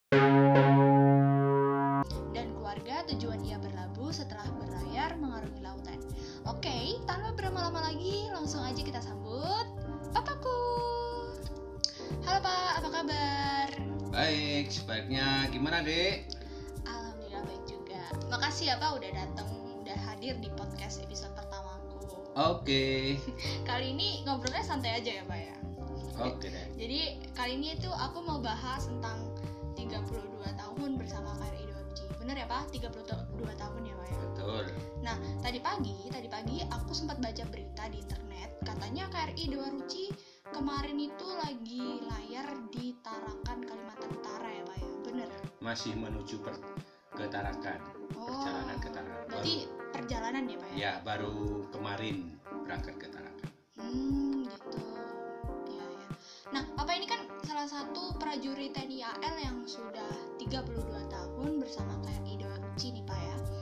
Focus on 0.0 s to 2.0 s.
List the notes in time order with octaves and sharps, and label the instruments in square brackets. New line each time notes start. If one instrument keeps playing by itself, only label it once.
[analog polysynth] C#3
C#3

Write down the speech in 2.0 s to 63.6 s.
Dan keluarga tujuan dia berlabuh setelah berlayar mengarungi lautan. Oke, tanpa berlama-lama lagi, langsung aja kita sambut Papaku. Halo Pak, apa kabar? Baik, sebaiknya gimana dek? Alhamdulillah baik juga. Makasih ya Pak udah datang, udah hadir di podcast episode pertamaku. Oke, Kali ini ngobrolnya santai aja ya Pak ya. oke deh. Jadi kali ini tuh aku mau bahas tentang 32 tahun bersama KRI 2 Bener ya Pak? 32 tahun ya Pak ya? Betul. Nah, tadi pagi, tadi pagi aku sempat baca berita di internet, katanya KRI Dewa Ruci kemarin itu lagi layar di Tarakan, Kalimantan Utara ya, Pak ya? Bener? Masih menuju per ke Tarakan, Oh, perjalanan ke Tarakan. Baru, berarti perjalanan ya, Pak ya? ya baru kemarin berangkat ke Tarakan. Hmm, gitu. Iya, ya. Nah, Papa ini kan salah satu prajurit TNI AL yang sudah 32 tahun bersama KRI Ruci nih, Pak ya.